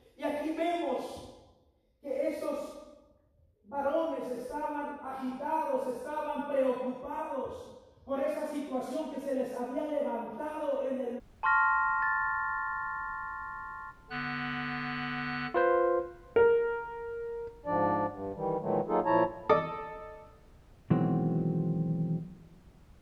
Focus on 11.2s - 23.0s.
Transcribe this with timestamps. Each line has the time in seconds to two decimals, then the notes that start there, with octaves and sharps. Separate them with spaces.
11.43 A5 C6 C#6 F6 A#6
12.02 A6
14.10 D3 B3 F#6
15.54 F4 B4 C5
16.36 A#4
17.66 G#2 F3 D4 D5
18.10 G2
18.34 D#3 E3 G3
18.61 A#2 D#3 E3 F#3 G#3 A3
18.88 F#3 A#3 D#4 F4 G#4 A4
19.05 A#2 F3 E4 C#5 A5 A#5
19.49 A4 D5 D#5 D6 D#6
20.90 B2 D#3 E3 F#3 G#3 C4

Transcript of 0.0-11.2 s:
Y aquí vemos que esos varones estaban agitados, estaban preocupados por esa situación que se les había levantado en el